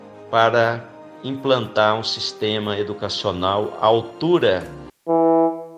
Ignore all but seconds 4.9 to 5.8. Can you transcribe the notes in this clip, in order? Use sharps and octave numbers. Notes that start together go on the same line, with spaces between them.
E3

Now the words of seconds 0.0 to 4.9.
para implantar um sistema educacional à altura